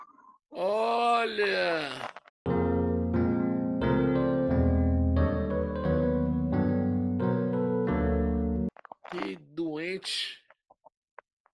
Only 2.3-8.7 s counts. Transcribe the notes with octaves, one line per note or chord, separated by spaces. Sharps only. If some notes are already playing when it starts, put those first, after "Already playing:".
F2 C3 F3 A#3 G#4 A#4
A#2 F3 G#3 C4
C#2 C3 F3 A3 C4 A#4 C5
C5 D5
E2 B2 G#3 C4
D#2 D3 G3 C#5 D#5
B4 C#5
C5
D#2 D#3 F#3 B3 B4 C#5
G2 D3 F#3 B3
B2 F#3 B3 A#4 C5
A4 B4
D2 D3 F#3 A#3